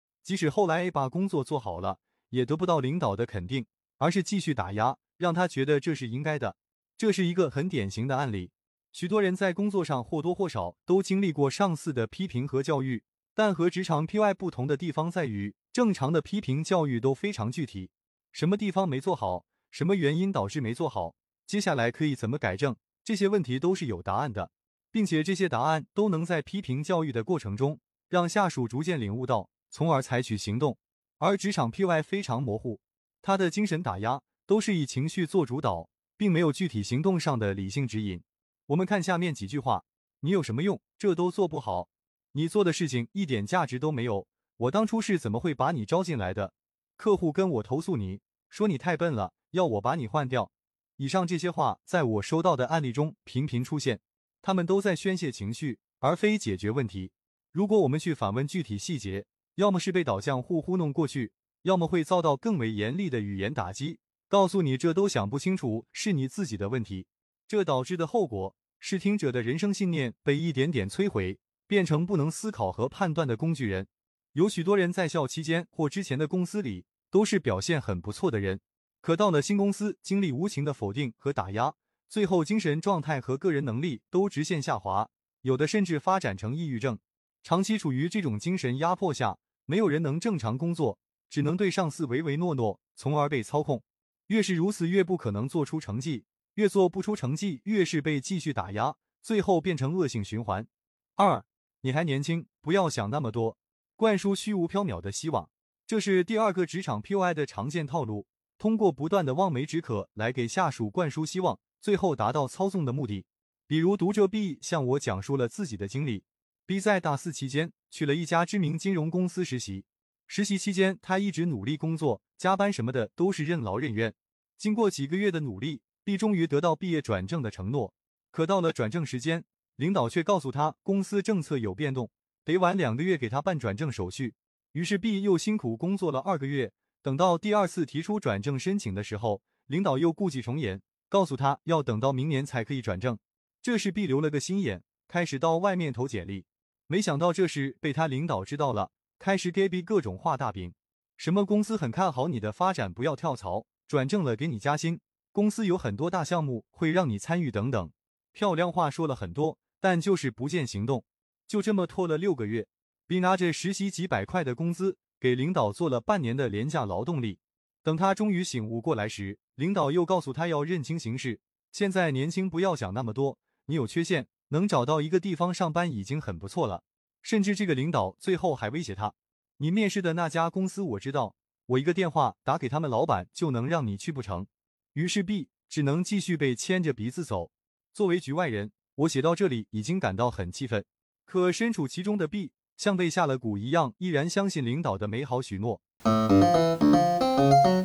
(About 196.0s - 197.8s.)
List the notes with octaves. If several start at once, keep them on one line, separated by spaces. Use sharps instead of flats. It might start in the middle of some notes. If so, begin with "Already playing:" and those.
A2
G2
F3
E3
D2
F3
C4
C#3
F5
F#3